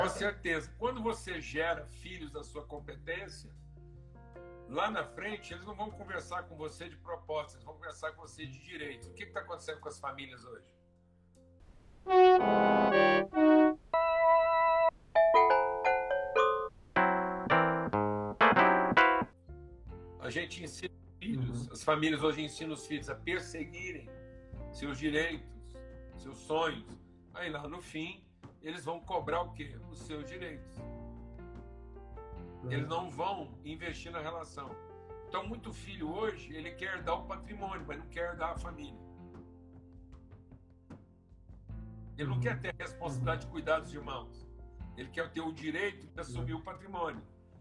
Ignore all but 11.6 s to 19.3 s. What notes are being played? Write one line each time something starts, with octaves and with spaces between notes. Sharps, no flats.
F#4
C2 F2 G#3 A3 B3 F#5
D#3 G3 F4 G4 C#5 D5
D#4 F#4
E5 B5
E5 G#5
F4 A4 F#5 G5
C5 G#5 A#5
C5 F#5 A5
C#5
A4 C5 C6 D6 D#6
F#3 C4 E4
E3 C4 A#4 D5
G#2
A3 A#3 G#4 B4 C5 D5
F#3 C4 C#4 D#4 E4 G4
E4 F#4 B4 C5 F5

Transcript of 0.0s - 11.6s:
Com certeza. Quando você gera filhos da sua competência, lá na frente eles não vão conversar com você de propostas, eles vão conversar com você de direitos. O que está acontecendo com as famílias hoje?